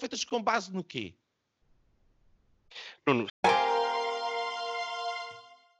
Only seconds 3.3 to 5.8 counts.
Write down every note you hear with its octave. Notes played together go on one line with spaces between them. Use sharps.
A3 C4 G4 A#4 F5 G#5 A#5 C6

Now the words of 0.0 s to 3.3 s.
feitas com base no quê? Nuno,